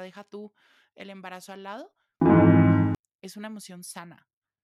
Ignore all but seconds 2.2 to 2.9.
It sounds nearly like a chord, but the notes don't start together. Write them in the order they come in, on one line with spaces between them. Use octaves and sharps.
E3 F2 G#2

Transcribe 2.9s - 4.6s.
es una emoción sana.